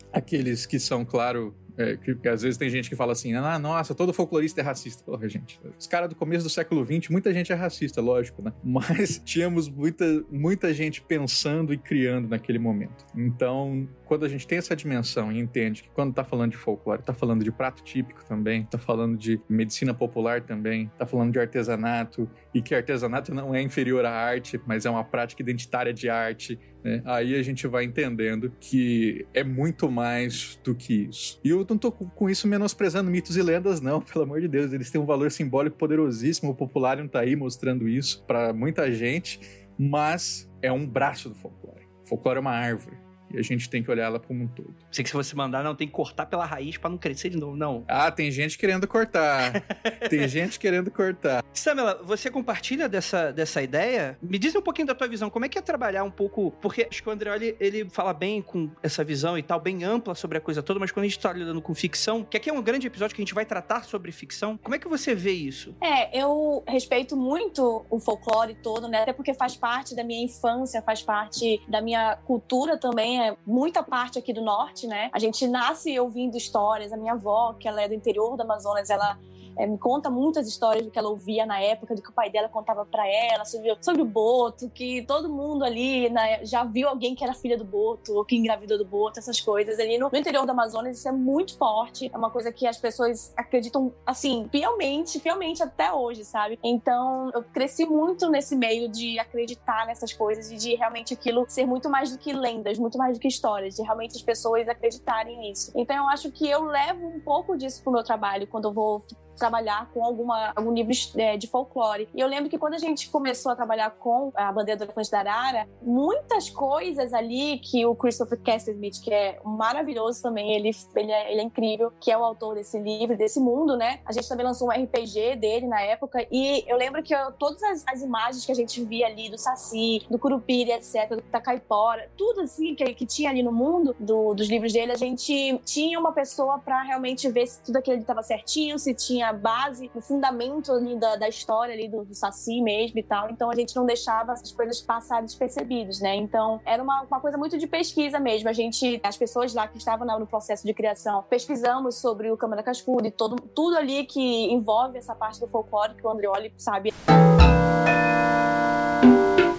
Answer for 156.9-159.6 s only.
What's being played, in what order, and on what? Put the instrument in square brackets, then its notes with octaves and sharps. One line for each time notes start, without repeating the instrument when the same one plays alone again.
[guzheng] E3 A4 [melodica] F#3 G#4 [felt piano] G5
[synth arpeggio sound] C2 D#6 [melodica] A#3 D4 E4 [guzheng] A5
[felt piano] A6 D#7
[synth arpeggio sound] B3 [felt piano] G4
[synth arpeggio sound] F4